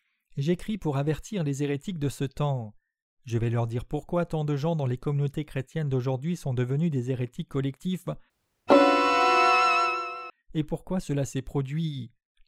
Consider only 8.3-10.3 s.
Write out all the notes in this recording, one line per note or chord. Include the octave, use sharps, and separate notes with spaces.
C#4 D4 F4 F#4 B4 E6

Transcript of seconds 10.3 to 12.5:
et pourquoi cela s'est produit.